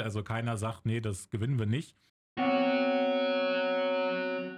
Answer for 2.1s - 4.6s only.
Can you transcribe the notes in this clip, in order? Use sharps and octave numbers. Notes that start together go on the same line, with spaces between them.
B3 C4 F#4 C#5 F#5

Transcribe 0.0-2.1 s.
Also keiner sagt, nee, das gewinnen wir nicht.